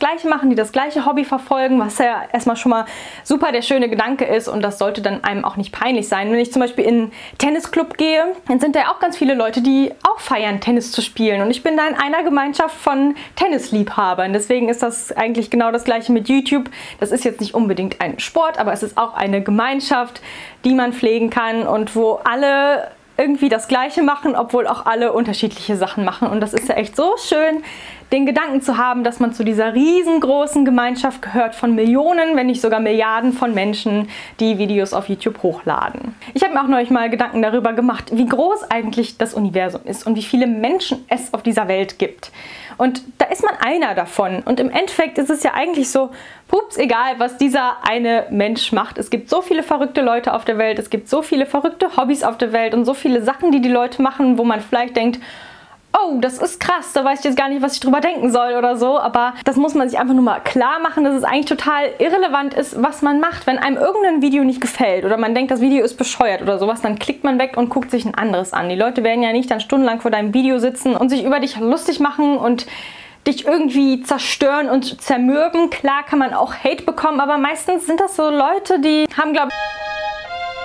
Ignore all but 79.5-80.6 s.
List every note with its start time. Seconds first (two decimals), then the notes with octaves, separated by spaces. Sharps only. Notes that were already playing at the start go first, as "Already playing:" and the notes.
Already playing: D#5 G#5
79.81 D#5 G#5
80.28 C5 F5